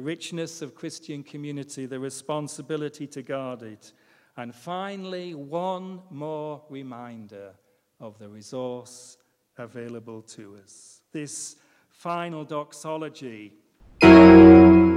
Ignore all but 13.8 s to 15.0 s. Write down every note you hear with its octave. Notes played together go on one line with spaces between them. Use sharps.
F2 F#3 E4 A#4 C7 D#7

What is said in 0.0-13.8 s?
richness of Christian community, the responsibility to guard it. And finally, one more reminder of the resource available to us. This final doxology,